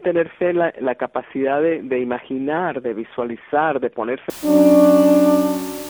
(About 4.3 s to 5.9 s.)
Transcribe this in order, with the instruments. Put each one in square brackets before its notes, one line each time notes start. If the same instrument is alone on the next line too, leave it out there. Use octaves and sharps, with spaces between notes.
[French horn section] F#3 C#4 D4